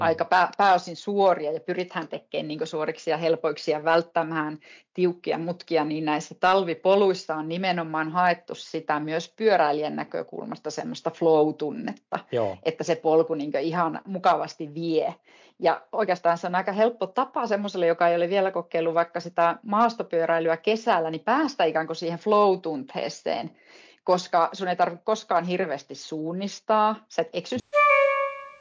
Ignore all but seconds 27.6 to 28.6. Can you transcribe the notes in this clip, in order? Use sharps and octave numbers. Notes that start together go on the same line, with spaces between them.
D5
C#5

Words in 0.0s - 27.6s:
aika pää, pääosin suoria ja pyritään tekemään niin suoriksi ja helpoiksi ja välttämään tiukkia mutkia, niin näissä talvipoluissa on nimenomaan haettu sitä myös pyöräilijän näkökulmasta semmoista flow-tunnetta, Joo. että se polku niin ihan mukavasti vie. Ja oikeastaan se on aika helppo tapa semmoiselle, joka ei ole vielä kokeillut vaikka sitä maastopyöräilyä kesällä, niin päästä ikään kuin siihen flow-tunteeseen koska sun ei tarvitse koskaan hirveästi suunnistaa. Sä et eksy mm.